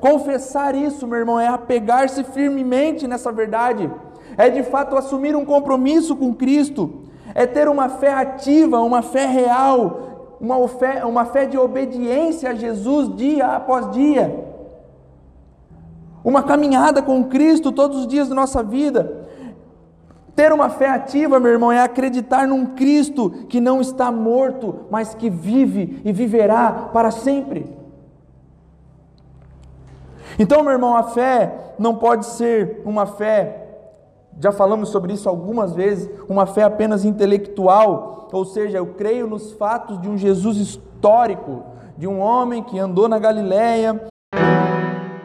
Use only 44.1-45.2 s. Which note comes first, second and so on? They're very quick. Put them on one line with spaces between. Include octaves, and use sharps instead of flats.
G3 E3 F#3 B3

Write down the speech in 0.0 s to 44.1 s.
Confessar isso, meu irmão, é apegar-se firmemente nessa verdade, é de fato assumir um compromisso com Cristo, é ter uma fé ativa, uma fé real, uma fé, uma fé de obediência a Jesus dia após dia. Uma caminhada com Cristo todos os dias da nossa vida. Ter uma fé ativa, meu irmão, é acreditar num Cristo que não está morto, mas que vive e viverá para sempre. Então, meu irmão, a fé não pode ser uma fé já falamos sobre isso algumas vezes, uma fé apenas intelectual, ou seja, eu creio nos fatos de um Jesus histórico, de um homem que andou na Galiléia,